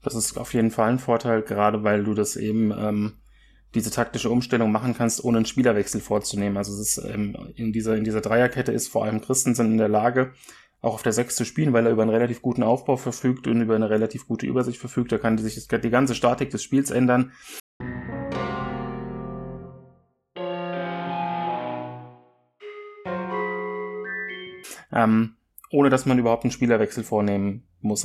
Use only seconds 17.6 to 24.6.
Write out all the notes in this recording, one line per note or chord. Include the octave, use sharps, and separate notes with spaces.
C2 F#2 B2
A#3 C#4
C3 G#3 A#3 F#4
F1 F2 B3
F3 C#5
C#4 G4
B1 G#5
B2
G#4
F#3 F4 F#4 C5
G#4 B5 C#6 B6
G6 A6 B6
F#4 C7 C#7 G7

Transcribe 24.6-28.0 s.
ähm, ohne dass man überhaupt einen Spielerwechsel vornehmen muss.